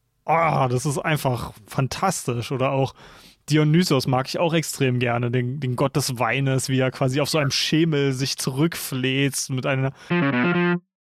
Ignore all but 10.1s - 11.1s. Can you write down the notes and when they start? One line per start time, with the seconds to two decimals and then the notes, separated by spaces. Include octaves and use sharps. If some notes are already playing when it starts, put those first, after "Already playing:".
10.11 F3
10.22 C#3
10.33 B2
10.44 F3
10.55 F3